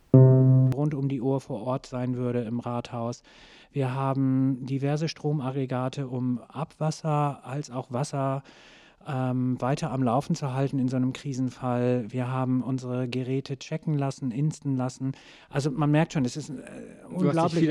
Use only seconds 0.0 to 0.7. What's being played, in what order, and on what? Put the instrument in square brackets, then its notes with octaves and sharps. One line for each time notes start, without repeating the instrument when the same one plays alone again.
[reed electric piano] C3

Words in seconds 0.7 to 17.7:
rund um die Uhr vor Ort sein würde im Rathaus. Wir haben diverse Stromaggregate, um Abwasser als auch Wasser ähm, weiter am Laufen zu halten in so einem Krisenfall. Wir haben unsere Geräte checken lassen, insten lassen. Also man merkt schon, es ist äh, unglaublich